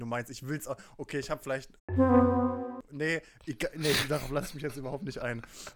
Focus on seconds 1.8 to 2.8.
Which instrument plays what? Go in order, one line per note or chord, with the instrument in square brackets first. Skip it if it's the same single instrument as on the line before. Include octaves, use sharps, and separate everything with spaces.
[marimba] F#2
[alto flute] C4
B3